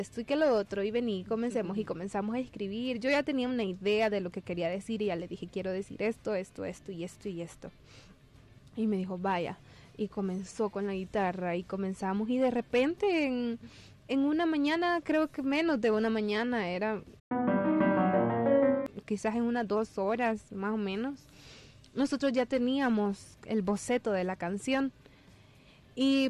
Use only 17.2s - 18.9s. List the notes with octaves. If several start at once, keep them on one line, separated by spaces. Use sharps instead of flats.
B3
G3
D#4
G3
F#3
A#2
A#3
C#4
C4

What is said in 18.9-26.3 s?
quizás en unas dos horas más o menos, nosotros ya teníamos el boceto de la canción. Y